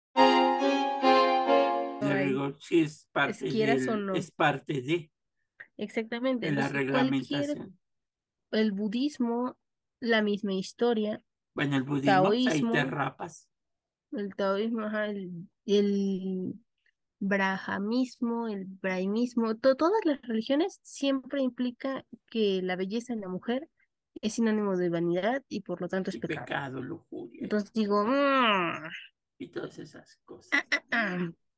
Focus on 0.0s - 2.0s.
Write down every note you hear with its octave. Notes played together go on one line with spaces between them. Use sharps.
C4 F4 G#4 A#5
C#4 G4 G#5
C4 F4 G#4 G5
A#3 C#4 F4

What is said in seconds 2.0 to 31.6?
no de hay, rigor, sí es es parte quieras o no. es parte de, Exactamente. de la Entonces, reglamentación. el budismo, la misma historia, Bueno, el budismo, pues ahí te taoísmo, rapas. el taoísmo, ajá, el, el brahamismo, el brahmismo, to- todas las religiones siempre implica que la belleza en la mujer es sinónimo de vanidad y por lo tanto es Y pecado. pecado, lujuria, Entonces digo, "Mm, y todas esas cosas. ah, ah".